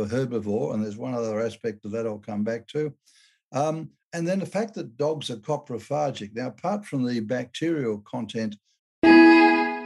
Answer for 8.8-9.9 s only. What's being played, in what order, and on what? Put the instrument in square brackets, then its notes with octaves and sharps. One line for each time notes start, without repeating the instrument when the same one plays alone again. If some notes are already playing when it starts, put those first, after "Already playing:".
[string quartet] B3 G#4 [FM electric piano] E4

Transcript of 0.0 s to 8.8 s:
herbivore. And there's one other aspect of that I'll come back to. Um, and then the fact that dogs are coprophagic. Now, apart from the bacterial content